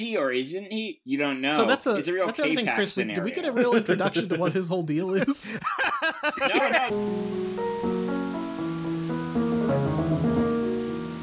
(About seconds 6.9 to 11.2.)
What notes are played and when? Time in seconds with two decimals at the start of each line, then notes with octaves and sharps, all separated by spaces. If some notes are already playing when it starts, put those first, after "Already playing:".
Already playing: B2 G#3
7.07 F#3
7.32 F#4
7.58 A#4
7.83 F#3 A#3
8.08 C#4
8.34 E4
8.58 E3
8.84 E3
9.09 B3
9.35 E3 A#3
9.52 A#3
9.61 G#3
9.69 C#3 C#4
9.85 E2 D#3 D#4
9.98 E3 E4
10.11 C#3 E3 E4
10.24 A#3
10.36 A#3 D#4
10.62 F#4
10.87 E3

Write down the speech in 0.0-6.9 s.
he or isn't he? You don't know. So that's a it's a real that's the other thing, Chris. scenario. Did we get a real introduction to what his whole deal is? no, no,